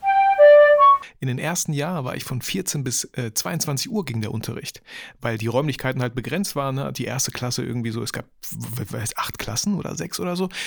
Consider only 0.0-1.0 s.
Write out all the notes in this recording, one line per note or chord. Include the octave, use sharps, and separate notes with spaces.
G5
D5
C#6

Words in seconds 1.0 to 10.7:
in den ersten Jahren, war ich von 14 bis äh, 22 Uhr ging der Unterricht, weil die Räumlichkeiten halt begrenzt waren. Ne? Die erste Klasse irgendwie so, es gab weiß, acht Klassen oder sechs oder so.